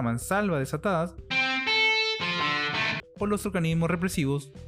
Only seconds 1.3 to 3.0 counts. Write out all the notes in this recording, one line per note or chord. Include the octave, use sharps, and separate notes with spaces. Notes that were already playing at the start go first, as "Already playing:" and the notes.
C4
A4
F3 F4
D3
D#3 A3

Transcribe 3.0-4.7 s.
por los organismos represivos